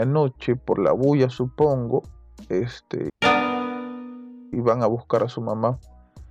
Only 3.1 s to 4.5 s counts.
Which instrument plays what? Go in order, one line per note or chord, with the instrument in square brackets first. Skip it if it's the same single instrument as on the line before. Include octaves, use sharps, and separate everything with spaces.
[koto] B3 D4 A#4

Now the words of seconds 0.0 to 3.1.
noche por la bulla, supongo, este,